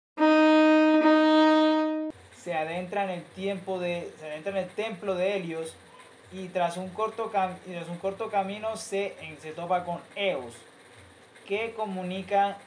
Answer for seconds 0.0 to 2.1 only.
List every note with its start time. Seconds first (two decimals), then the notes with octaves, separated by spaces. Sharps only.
0.19 D#4
1.03 D#4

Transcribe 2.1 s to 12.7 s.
se adentra en el tiempo de, se adentra en el templo de Helios y tras un corto, tras un corto camino se, se topa con Eos, que comunica